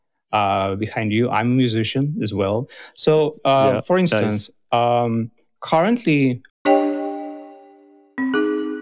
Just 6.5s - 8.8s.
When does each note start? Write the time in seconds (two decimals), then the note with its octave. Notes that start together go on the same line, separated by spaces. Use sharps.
6.65 D4 G4 C#5 D#5 G5
8.18 C4
8.34 D#4 G#4